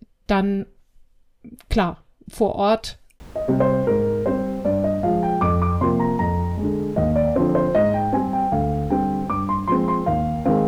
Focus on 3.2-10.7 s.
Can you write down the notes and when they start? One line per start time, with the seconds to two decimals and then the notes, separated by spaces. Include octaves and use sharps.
3.35 D#5
3.48 C3 G3
3.60 C5
3.87 G#2 A#4
4.26 G3 C4 C5
4.65 G2 D5
4.84 D#5
5.03 F3 G#3 F5
5.23 G5
5.41 F2 D6
5.62 D6
5.81 C3 F3 A#3 C6
6.00 A#5
6.19 F2 A#5
6.57 G#3
6.63 D3
6.96 D#2 D#5
7.16 D5
7.36 D3 F3 C4 C5
7.55 C5
7.75 G#2 D#5
7.94 G5
8.13 G3 C4 G#5
8.33 G5
8.52 D2 F5
8.90 D3 G3 C4 G5
9.30 G2 D6
9.49 C6
9.68 F3 G#3 C4 C6
9.88 C6
10.06 D#2 F5
10.45 D#3 G#3 C4 F5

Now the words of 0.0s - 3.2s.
dann, klar, vor Ort